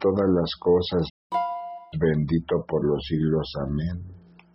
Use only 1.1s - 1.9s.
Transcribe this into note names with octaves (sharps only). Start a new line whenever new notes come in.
F5 B5